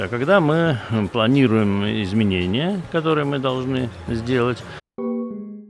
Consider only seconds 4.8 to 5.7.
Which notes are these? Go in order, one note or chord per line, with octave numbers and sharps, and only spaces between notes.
A#3 G4 B4 C#6
G#3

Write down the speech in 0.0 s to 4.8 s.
А когда мы планируем изменения, которые мы должны сделать,